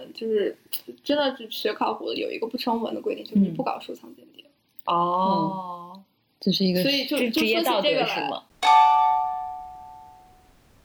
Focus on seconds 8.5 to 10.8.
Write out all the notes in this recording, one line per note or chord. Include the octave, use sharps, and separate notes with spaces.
F#5 A5 D6